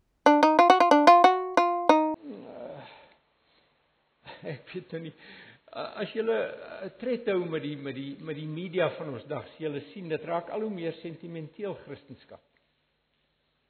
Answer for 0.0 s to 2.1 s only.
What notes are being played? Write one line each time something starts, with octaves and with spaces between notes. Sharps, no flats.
D4
D#4
F4
F#4
F4
D4
F4
F#4
F4
D#4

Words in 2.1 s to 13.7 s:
uh, ek weet nou nie uh, as 'n uh, tred hou met die met die met die media van ons dag, sien julle sien dit raak al hoe meer sentimenteel Christendom.